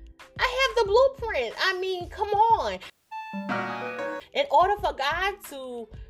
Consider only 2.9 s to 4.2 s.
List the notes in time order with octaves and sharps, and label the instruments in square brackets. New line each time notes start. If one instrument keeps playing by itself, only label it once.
[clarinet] A5
[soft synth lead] G3
[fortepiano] A#2 F#4 F6 [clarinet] D#5
[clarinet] G#5 [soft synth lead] D#6
[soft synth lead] B4
[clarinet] D#4 [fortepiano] C#5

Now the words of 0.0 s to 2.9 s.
I have the blueprint. I mean, come on.